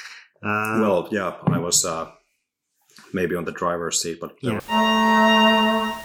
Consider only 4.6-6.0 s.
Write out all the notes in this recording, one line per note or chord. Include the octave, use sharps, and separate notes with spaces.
A3 A#5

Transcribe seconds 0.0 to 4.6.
Uh, well, yeah, I was uh, maybe on the driver's seat, but there yeah.